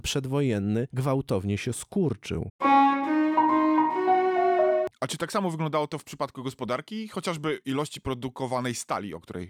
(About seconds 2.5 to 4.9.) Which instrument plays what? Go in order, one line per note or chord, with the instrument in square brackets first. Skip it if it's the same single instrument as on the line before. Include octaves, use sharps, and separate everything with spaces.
[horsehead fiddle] C#4 [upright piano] C#6
[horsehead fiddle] D#4
[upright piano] A#5
[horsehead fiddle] D#4 [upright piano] C6
[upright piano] A#5
[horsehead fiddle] F#4
[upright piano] F#5
F5
D#5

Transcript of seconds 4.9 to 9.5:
A czy tak samo wyglądało to w przypadku gospodarki, chociażby ilości produkowanej stali, o której